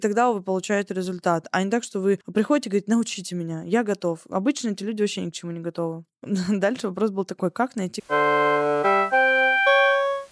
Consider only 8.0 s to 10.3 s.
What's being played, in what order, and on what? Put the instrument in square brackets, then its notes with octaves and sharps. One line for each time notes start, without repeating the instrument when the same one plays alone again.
[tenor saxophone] D3 [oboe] C5
[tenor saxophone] G3 [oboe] E5
[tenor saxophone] C4 [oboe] G5
[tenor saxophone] C#5